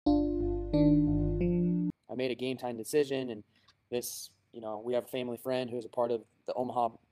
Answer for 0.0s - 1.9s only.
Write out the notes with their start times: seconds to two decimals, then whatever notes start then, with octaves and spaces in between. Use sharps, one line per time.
0.06 G1 D4 F4
0.41 G1
0.73 D#3 D4
1.07 G1
1.41 F3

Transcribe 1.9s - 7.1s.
I made a game time decision, and this, you know, we have a family friend who's a part of the Omaha